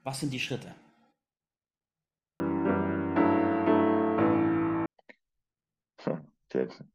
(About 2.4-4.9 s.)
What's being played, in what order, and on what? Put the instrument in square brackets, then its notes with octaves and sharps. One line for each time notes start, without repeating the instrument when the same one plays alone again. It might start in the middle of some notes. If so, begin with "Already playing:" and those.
Already playing: [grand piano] F#2 E3 G3
F#2 E3 G3
G2 F#3 A3 E4
G2 F#3 A3 E4
A1 G2 E3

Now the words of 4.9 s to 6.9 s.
der,